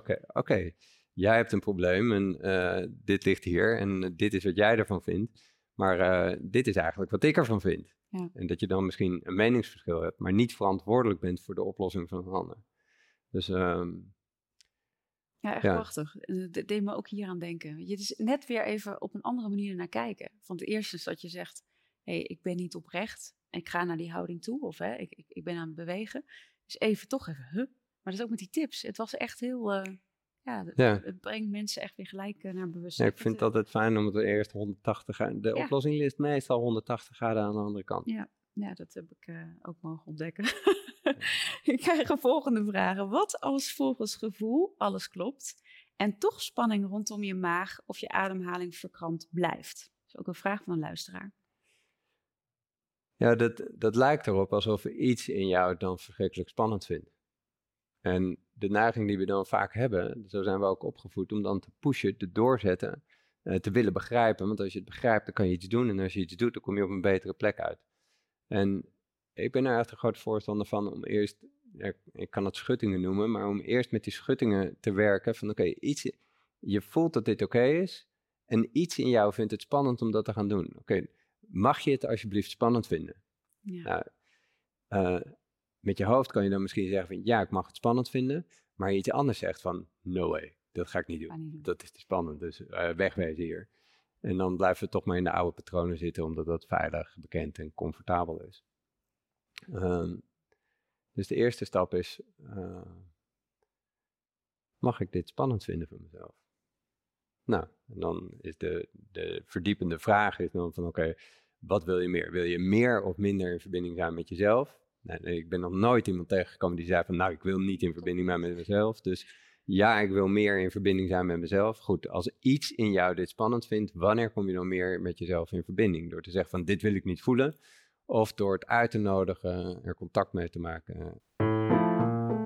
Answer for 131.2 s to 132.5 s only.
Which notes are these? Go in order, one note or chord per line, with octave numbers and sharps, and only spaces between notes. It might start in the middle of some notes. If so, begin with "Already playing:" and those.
A2
F3 A3 E4
A#2
A3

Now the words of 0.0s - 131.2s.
oké, oké, jij hebt een probleem en uh, dit ligt hier en dit is wat jij ervan vindt. Maar uh, dit is eigenlijk wat ik ervan vind. Ja. En dat je dan misschien een meningsverschil hebt, maar niet verantwoordelijk bent voor de oplossing van een ander. Dus um, ja, echt ja. prachtig. Dat deed me ook hier aan denken. Je is net weer even op een andere manier naar kijken. Van het eerste is dat je zegt, hé, hey, ik ben niet oprecht ik ga naar die houding toe, of hè, ik, ik, ik ben aan het bewegen. Dus even toch even, huh? Maar dat is ook met die tips. Het was echt heel, uh, ja, ja, het brengt mensen echt weer gelijk uh, naar bewustzijn. Ja, ik vind het altijd fijn om het eerst 180 graden, de ja. oplossing ligt meestal 180 graden aan de andere kant. Ja, ja dat heb ik uh, ook mogen ontdekken. ik krijg een volgende vraag. Wat als volgens gevoel alles klopt en toch spanning rondom je maag of je ademhaling verkrampt blijft? Dat is ook een vraag van een luisteraar. Ja, dat, dat lijkt erop alsof iets in jou dan verschrikkelijk spannend vindt. En de neiging die we dan vaak hebben, zo zijn we ook opgevoed, om dan te pushen, te doorzetten, uh, te willen begrijpen. Want als je het begrijpt, dan kan je iets doen. En als je iets doet, dan kom je op een betere plek uit. En ik ben er echt een groot voorstander van om eerst, ja, ik kan het schuttingen noemen, maar om eerst met die schuttingen te werken. Van oké, iets, je voelt dat dit oké is. En iets in jou vindt het spannend om dat te gaan doen. Oké, mag je het alsjeblieft spannend vinden? Ja. Nou, uh, met je hoofd kan je dan misschien zeggen van ja, ik mag het spannend vinden, maar iets anders zegt van no way, dat ga ik niet doen. Niet doen. Dat is te spannend, dus uh, wegwezen hier. En dan blijven we toch maar in de oude patronen zitten, omdat dat veilig, bekend en comfortabel is. Um, dus de eerste stap is, uh, mag ik dit spannend vinden voor mezelf? Nou, en dan is de, de verdiepende vraag is dan van oké, wat wil je meer? Wil je meer of minder in verbinding zijn met jezelf? Nee, ik ben nog nooit iemand tegengekomen die zei van nou, ik wil niet in verbinding zijn met mezelf. Dus ja, ik wil meer in verbinding zijn met mezelf. Goed, als iets in jou dit spannend vindt, wanneer kom je dan meer met jezelf in verbinding? Door te zeggen van dit wil ik niet voelen. Of door het uit te nodigen, er contact mee te maken.